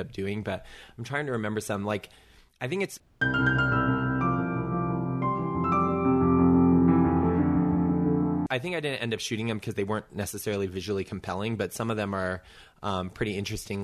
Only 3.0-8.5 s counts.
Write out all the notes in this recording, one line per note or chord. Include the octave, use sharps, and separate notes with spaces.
C2 G6
C2 F6
G6
C2 F6
C2 E6
C2
C2
F3 D6
C2
C2
F3
C2
C2
G3 C6
E3
F2
E6
G3 D6
G3
C3
F2
F2
F2
E3
E3
F2
A3
D3
F2
F2
D3
D3
A3